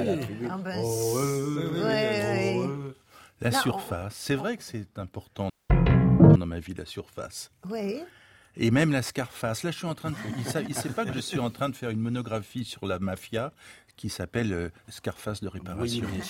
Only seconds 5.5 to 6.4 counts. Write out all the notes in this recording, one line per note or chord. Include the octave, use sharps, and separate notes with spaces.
F1 E3
B1 F2 C3
A2 D#3 A#3